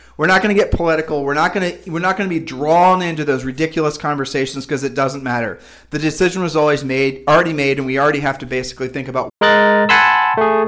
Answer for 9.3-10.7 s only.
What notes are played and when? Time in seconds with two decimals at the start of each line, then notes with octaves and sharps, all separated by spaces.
9.41 G#3 A#4 D#5 F#6 A6
9.89 F#5 G#5 A5 B5 C6 E6
10.37 A3 G#4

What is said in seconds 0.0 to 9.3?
We're not going to get political. We're not going to we're not going to be drawn into those ridiculous conversations because it doesn't matter. The decision was always made, already made, and we already have to basically think about